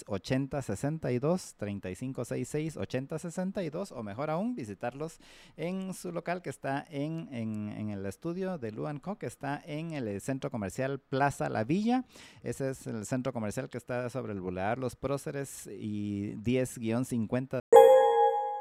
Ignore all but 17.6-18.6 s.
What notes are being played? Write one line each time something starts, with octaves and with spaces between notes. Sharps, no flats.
A#4 C5 G#5